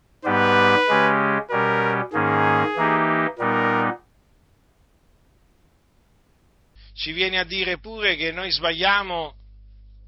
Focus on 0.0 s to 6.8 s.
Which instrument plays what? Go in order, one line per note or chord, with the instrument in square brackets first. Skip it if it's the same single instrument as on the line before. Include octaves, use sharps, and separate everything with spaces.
[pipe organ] G#2 G3 B3 G4 [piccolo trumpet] B4
[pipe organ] C#3 G#3 C#4 G4
[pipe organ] B2 G3 C#4 G4 [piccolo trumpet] A#4
[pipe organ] G#2 D#3 A#3 C#4 [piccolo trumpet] G#4
[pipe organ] E3 A#3 D#4 G4
[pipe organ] A#2 G3 B3 D#4 [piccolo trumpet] A#4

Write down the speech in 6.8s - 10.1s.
ci viene a dire pure che noi sbagliamo